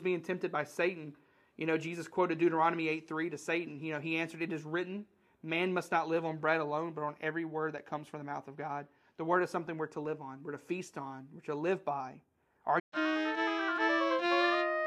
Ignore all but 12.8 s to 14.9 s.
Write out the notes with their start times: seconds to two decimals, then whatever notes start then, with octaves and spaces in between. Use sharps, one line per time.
12.94 D#4 F4
13.05 F#4
13.16 G#4
13.26 A4
13.37 E4 A4
13.47 G#4
13.58 G4
13.69 F4
13.78 E4 A4
13.89 D5
14.00 C#5
14.10 C5
14.21 F4
14.31 C#5
14.42 D5
14.52 D#5